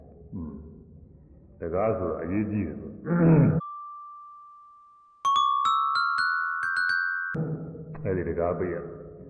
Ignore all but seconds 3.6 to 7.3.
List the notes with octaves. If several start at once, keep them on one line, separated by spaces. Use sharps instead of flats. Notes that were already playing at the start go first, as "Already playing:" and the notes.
Already playing: D6
C#6
D6
E6
F6
F#6
G6
F#6
G6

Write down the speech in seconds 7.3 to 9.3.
အဲဒီတကားပိတ်ရတယ်